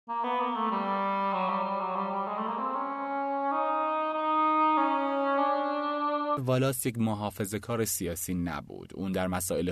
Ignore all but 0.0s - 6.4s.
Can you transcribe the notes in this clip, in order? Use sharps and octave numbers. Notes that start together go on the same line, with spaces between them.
A#3
B3
A#3
A3
G3
F#3
G3
G3
F#3
G3
G3
G#3
A3
A#3
C4
C#4
D#4
D#4
C#4
D4